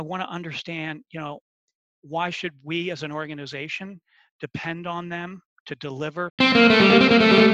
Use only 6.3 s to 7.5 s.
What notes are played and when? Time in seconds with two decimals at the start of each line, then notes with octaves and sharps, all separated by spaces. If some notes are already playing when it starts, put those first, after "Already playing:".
6.40 C4
6.55 A#3
6.70 A3
6.80 G3
6.90 A#3
7.01 C4
7.11 A#3
7.20 A3
7.31 G3
7.38 A3